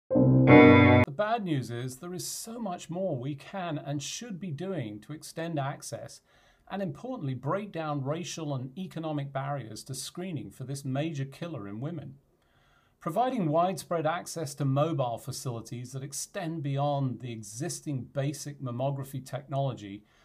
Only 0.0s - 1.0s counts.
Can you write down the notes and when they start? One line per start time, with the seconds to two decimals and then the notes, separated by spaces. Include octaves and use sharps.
0.11 C2 C5
0.47 G2 B2 A#4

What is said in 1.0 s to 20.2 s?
the bad news is there is so much more we can and should be doing to extend access and importantly, break down racial and economic barriers to screening for this major killer in women. Providing widespread access to mobile facilities that extend beyond the existing basic mammography technology